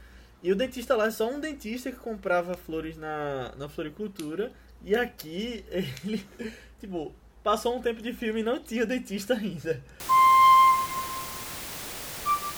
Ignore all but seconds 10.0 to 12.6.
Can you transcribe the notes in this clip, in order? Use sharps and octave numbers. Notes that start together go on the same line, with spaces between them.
C6
D6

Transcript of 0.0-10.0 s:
E o dentista lá é só um dentista que comprava flores na, na floricultura. E aqui ele, tipo, passou um tempo de filme e não tinha dentista ainda.